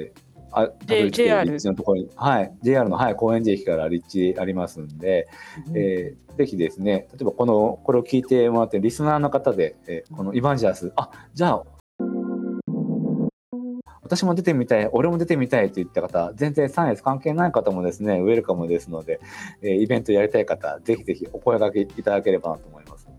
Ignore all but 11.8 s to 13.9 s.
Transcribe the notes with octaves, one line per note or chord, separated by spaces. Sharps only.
G3 A#3 C4 F4
D#3 E3 G3 A3 A#3 C4
B3